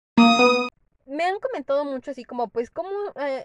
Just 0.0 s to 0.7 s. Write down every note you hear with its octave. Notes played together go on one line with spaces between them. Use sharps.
A#3 D#6
B3